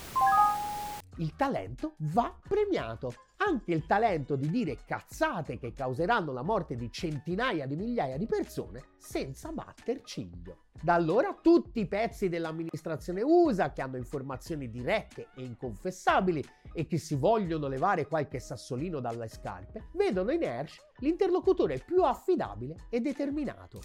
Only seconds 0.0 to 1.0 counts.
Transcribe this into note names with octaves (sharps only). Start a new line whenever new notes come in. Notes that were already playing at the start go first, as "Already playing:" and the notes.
C6
G5
G#6
D#6
G#5